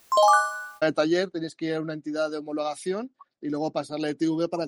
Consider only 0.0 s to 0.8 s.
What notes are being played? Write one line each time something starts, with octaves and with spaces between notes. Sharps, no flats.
C6
D#5
G#5
D6
F#6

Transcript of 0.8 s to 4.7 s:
de taller, tienes que ir a una entidad de homologación y luego pasarle TV para